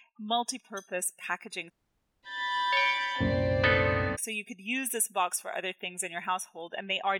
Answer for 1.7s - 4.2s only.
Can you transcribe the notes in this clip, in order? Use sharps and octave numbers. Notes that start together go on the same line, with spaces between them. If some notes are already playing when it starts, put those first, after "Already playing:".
B5 G6 A6
C#5 G5
C2 F#2 A#2 C4 D5
B3 D#4 A4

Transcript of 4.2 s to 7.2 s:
So you could use this box for other things in your household, and they are